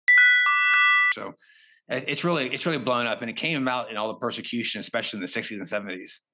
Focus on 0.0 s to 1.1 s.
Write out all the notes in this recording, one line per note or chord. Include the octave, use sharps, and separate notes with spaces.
B6
F#6
D6
F#6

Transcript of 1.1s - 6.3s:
So it's really it's really blown up, and it came about in all the persecution, especially in the sixties and seventies.